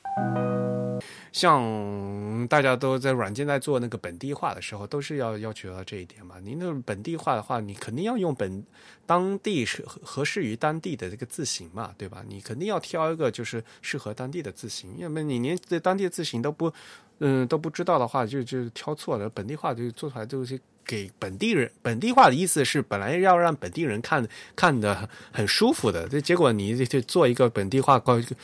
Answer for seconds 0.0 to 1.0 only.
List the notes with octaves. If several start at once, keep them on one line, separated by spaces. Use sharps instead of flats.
G5
B2 G3 B3 E4 D#5 F#5
B4 D#5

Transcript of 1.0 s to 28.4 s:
像大家都在软件在做那个本地化的时候，都是要要求到这一点嘛。您那本地化的话，你肯定要用本当地是合适于当地的这个字形嘛，对吧？你肯定要挑一个就是适合当地的字形，要么你连这当地字形都不嗯都不知道的话，就就挑错了。本地化就做出来就是给本地人本地化的意思是本来要让本地人看看的很舒服的，这结果你就做一个本地化，怪